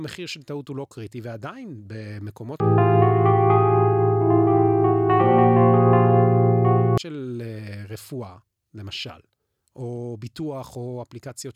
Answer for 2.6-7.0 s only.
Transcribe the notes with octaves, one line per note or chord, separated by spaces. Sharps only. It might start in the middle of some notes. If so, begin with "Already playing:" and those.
Already playing: A2 E3 G4 G#4
F4
F#4
G4
G#4
E4
F4
F#4
G4
F#4
F#4
A#2 F3 G4
F#4
F4
G#4
F4
F#4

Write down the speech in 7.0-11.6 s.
של אה, רפואה, למשל, או ביטוח או אפליקציות